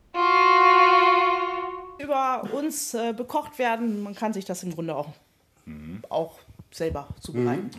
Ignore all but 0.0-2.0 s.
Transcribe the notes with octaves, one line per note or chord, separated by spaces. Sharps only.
F4 F#4